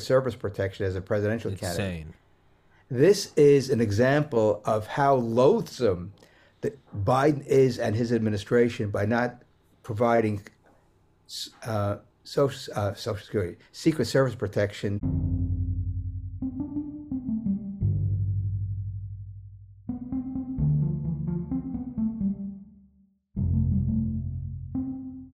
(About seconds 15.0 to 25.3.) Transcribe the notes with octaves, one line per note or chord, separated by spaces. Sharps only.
G1 F2 D3 C4
C4
D4
D4
C4
A3
G3
A1 G2 D3
B3
C4
C4
D2 D3 A3
F3
E3
F3
C4
B3
A3
G3
G1 F2 C3 G3
A3
G3
A3
C4